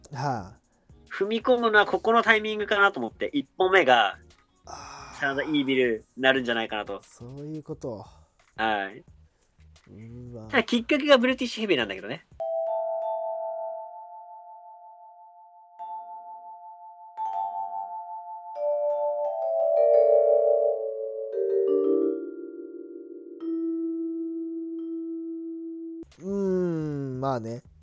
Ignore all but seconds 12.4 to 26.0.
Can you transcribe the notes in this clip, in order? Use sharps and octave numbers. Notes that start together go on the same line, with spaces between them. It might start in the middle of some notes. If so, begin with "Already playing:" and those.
Already playing: E5 G5
F5 A5
F5 A5
F5 A5
A5
G5
F5 A5
D5 F5
F5 A5
E5 G5
C#5 E5
D5 F5
A#4 D5
A4 C#5
G4 A#4
G4 A#4
D4
E4
F4
E4
E4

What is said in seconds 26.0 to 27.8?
うーん、まあね。